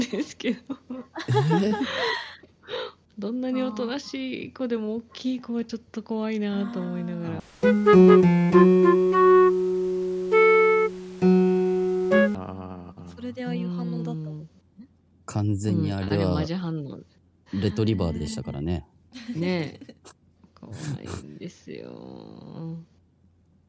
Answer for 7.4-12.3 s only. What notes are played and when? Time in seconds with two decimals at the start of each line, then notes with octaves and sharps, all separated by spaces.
7.63 G#3 B4
7.86 G#4
7.93 F#3
8.07 G#4
8.23 F3
8.52 F#3 F4
8.83 F4
9.12 F#4
10.31 A4
11.22 F#3
12.11 G#3 C#5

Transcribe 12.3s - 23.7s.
ああそれでああいう反応だったの？うん完全にあれはうんマジ反応。レトリバーでしたからね。ねえ。怖いんですよ。